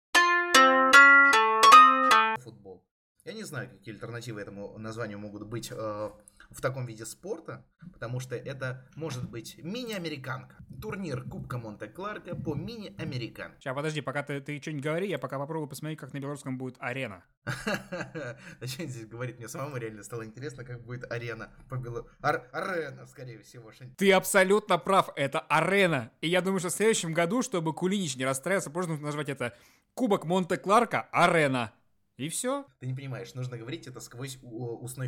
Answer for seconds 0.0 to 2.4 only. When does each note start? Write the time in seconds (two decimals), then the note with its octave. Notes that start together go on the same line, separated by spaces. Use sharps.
0.15 F4 C6
0.55 C4
0.93 C#4 F6
1.33 A3
1.63 C#6
1.72 C4 D#6
2.11 A3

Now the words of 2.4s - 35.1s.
футбол. Я не знаю, какие альтернативы этому названию могут быть э, в таком виде спорта, потому что это может быть мини-американка. Турнир Кубка Монте-Кларка по мини-американ. Сейчас, подожди, пока ты, ты что-нибудь говори, я пока попробую посмотреть, как на белорусском будет арена. Зачем здесь говорить? Мне самому реально стало интересно, как будет арена по. Арена, скорее всего. Ты абсолютно прав, это арена. И я думаю, что в следующем году, чтобы Кулинич не расстраивался, можно назвать это Кубок Монте-Кларка арена. И все. Ты не понимаешь, нужно говорить это сквозь устной